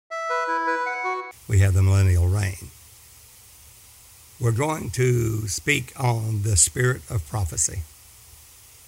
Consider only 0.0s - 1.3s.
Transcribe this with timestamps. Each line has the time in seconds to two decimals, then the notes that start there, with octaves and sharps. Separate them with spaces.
0.11 E5
0.30 B4
0.48 E4
0.67 B4
0.86 F#5
1.04 F#4